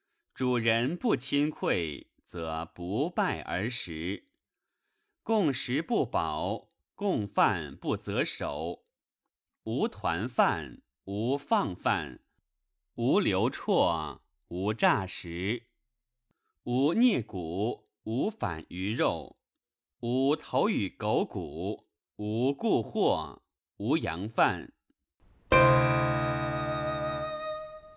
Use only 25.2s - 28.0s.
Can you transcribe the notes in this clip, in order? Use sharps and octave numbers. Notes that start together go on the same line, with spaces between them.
D2 C3 E4 C5 D#5 D7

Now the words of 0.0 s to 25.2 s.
主人不亲馈，则不拜而食。共食不饱，共饭不择手。无团饭，无放饭，无流绰，无诈食，无啮骨，无反鱼肉，无投与狗骨，无故货。无阳饭，